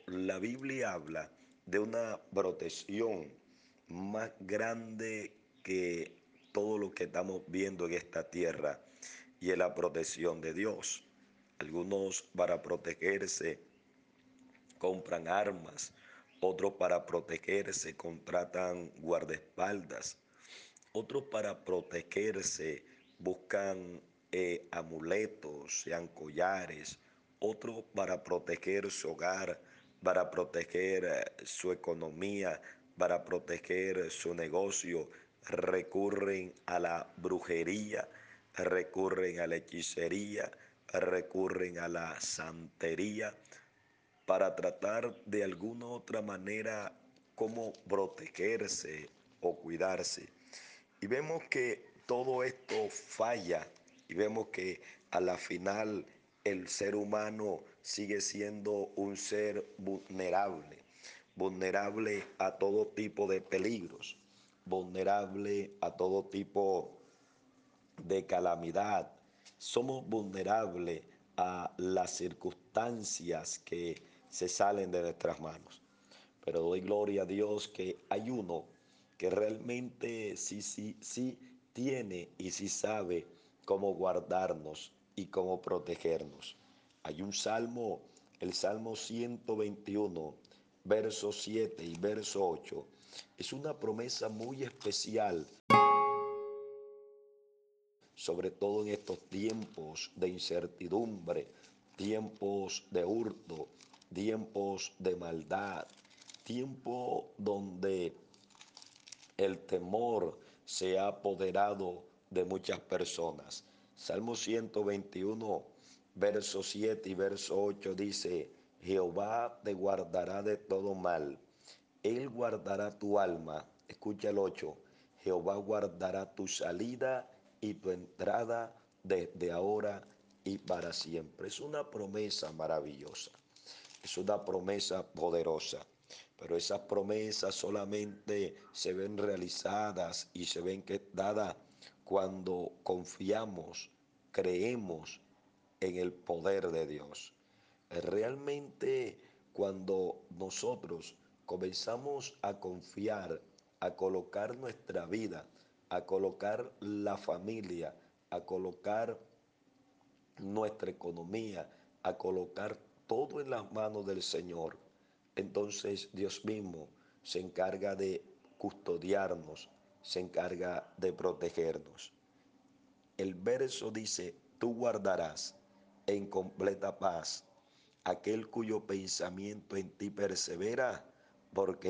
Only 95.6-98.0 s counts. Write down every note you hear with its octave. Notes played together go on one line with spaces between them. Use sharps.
G#4 C#5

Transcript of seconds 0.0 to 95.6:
la Biblia habla de una protección más grande que todo lo que estamos viendo en esta tierra y es la protección de Dios. Algunos para protegerse compran armas, otros para protegerse contratan guardaespaldas, otros para protegerse buscan eh, amuletos, sean collares, otros para proteger su hogar, para proteger eh, su economía, para proteger su negocio, recurren a la brujería, recurren a la hechicería, recurren a la santería, para tratar de alguna otra manera cómo protegerse o cuidarse. Y vemos que todo esto falla y vemos que a la final el ser humano sigue siendo un ser vulnerable, vulnerable a todo tipo de peligros, vulnerable a todo tipo de calamidad. Somos vulnerables a las circunstancias que se salen de nuestras manos. Pero doy gloria a Dios que hay uno que realmente sí, sí, sí tiene y si sabe cómo guardarnos y cómo protegernos. Hay un salmo, el Salmo 121, verso 7 y verso 8. Es una promesa muy especial,